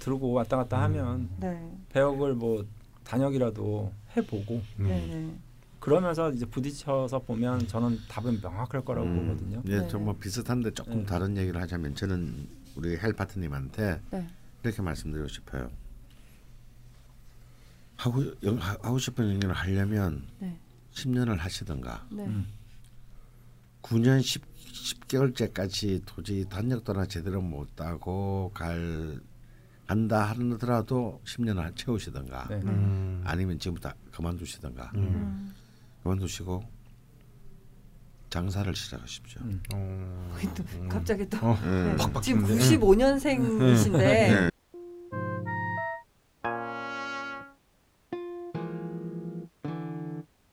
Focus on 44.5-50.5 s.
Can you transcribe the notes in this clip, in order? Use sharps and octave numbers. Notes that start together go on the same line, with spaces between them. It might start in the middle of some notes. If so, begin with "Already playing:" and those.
F4
G#2 B2 F3 C5
A#5
E5
A#2 C#4 G#5
F4
E3 F3 G#3 A#3
D3 E3